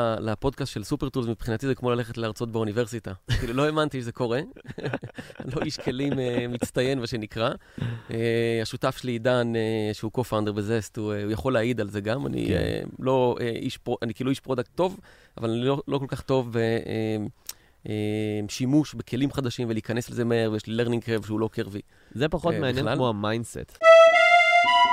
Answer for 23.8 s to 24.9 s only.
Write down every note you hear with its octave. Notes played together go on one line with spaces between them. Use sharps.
E5
F5
B5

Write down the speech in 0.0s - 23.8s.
לפודקאסט של סופר טולס, מבחינתי זה כמו ללכת להרצות באוניברסיטה. כאילו, לא האמנתי שזה קורה. לא איש כלים מצטיין, מה שנקרא. השותף שלי, עידן, שהוא co-founder בזסט, הוא יכול להעיד על זה גם. אני כן. לא איש, אני כאילו איש פרודקט טוב, אבל אני לא לא כל כך טוב ב... אה, אה, שימוש בכלים חדשים ולהיכנס לזה מהר, ויש לי learning curve שהוא לא קרבי. זה פחות אה, מעניין בכלל? כמו ה mindset.